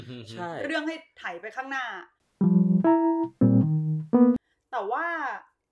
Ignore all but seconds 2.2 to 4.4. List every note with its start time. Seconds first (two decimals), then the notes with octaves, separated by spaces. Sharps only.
2.41 F3 G3
2.84 E4 A#5
3.41 A#2 G3 C4
3.63 D#3
4.13 A#3 B3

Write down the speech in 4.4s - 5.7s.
แต่ว่า